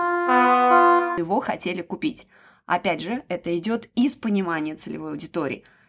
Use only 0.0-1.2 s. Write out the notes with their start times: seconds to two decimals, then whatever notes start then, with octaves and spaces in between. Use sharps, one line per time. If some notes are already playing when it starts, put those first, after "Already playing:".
Already playing: F4
0.28 B3
0.70 F4